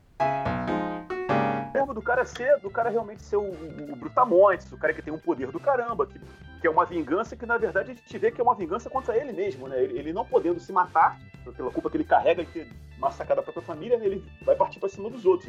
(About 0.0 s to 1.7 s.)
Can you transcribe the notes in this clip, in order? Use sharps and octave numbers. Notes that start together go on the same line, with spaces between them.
C#3 E5 G#5
B1
F3 G#3 D#4
F#4
G#2 C#3 A#3 D4 G4